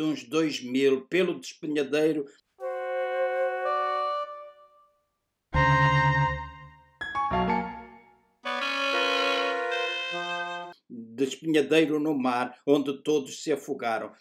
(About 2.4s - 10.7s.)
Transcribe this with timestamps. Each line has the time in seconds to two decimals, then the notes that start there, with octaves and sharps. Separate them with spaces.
2.61 F#4 C5
3.65 D5
5.54 D2 C#3 C5 A#5
7.01 G#6
7.15 G#5 C#6
7.31 B1 F#3 F5 A5
7.47 F#3 A#3 G#5 A5 C#7
8.45 B3 C#5 D5 B5
8.61 C#4
8.93 F4 A#4 B4
9.71 C5
10.12 F3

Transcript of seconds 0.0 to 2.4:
uns dois mil, pelo despenhadeiro